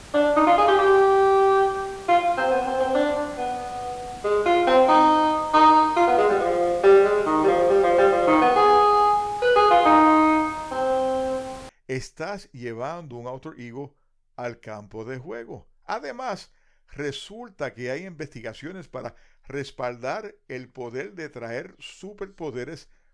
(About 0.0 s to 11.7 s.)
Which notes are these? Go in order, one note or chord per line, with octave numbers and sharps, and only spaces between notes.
D4
D#4
F4
G#4
G4
G4
F4
C4
B3
C4
C4
D4
B3
G#3
F4
C4
D#4
D#4
F4
B3
G#3
G3
F3
G3
G#3
D#3
G3
F3
G3
F3
G3
F3
D#3
B3
G#4
B4
G#4
F4
D#4
C4